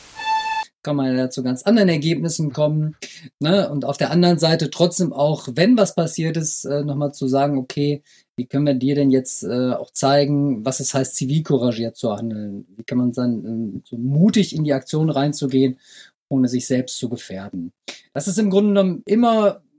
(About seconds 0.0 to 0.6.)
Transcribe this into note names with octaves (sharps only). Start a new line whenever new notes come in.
A5